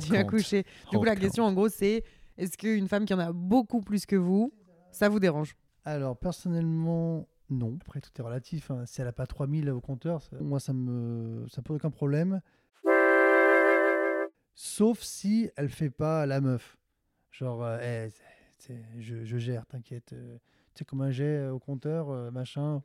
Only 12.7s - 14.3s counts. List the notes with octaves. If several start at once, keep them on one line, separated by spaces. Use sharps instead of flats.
E4 G4 C5 D5